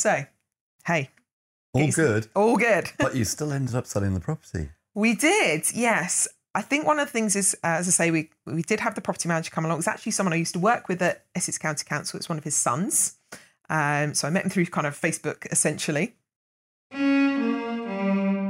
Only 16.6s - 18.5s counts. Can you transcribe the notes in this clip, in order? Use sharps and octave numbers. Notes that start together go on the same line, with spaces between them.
C#4
A#3
G3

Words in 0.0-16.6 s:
So, hey, all good. All good. but you still ended up selling the property. We did, yes. I think one of the things is, uh, as I say, we we did have the property manager come along. It was actually someone I used to work with at Essex County Council. It's one of his sons. Um, so I met him through kind of Facebook essentially,